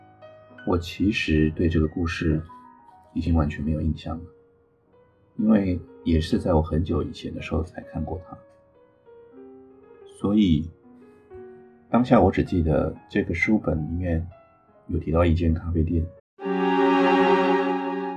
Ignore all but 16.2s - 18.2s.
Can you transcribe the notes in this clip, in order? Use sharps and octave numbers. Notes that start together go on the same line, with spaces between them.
F#3 C#4 G4 G#5 A#5